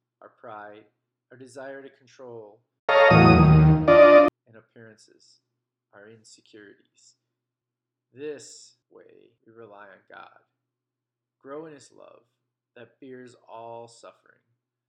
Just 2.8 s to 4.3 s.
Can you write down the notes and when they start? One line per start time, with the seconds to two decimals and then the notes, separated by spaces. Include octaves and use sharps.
2.89 A4 C#5 D#5 F5 A#5
3.10 E2 A2 F#3 D#6
3.36 D#2
3.88 D4 F4 D5 D#5